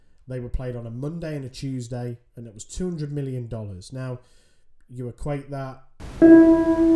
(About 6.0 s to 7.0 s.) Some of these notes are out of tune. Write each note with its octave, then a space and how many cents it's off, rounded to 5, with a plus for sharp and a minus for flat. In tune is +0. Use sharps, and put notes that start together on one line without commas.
E4 -10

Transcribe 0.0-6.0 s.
They were played on a Monday and a Tuesday, and it was 200 million dollars. Now, you equate that,